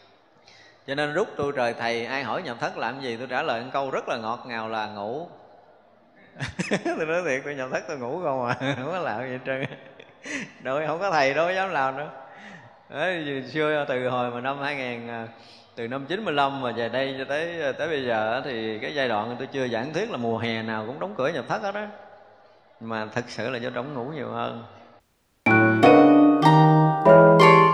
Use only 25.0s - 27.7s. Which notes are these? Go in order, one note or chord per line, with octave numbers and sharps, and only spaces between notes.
A2 F#3 F#6 D7
C#3 D4 F#4 A#4 B4 D#5 F5 D#7
D#3 G4 A#5
E3 G#3 C#5 E5 B5 F6
G4 C#5 D5 A5 C6